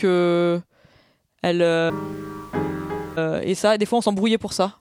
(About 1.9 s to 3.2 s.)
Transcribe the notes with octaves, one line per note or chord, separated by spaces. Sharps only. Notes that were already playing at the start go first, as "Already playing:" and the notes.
Already playing: G#2 D#3 G3
F2 D#3 G3 G#4
G#4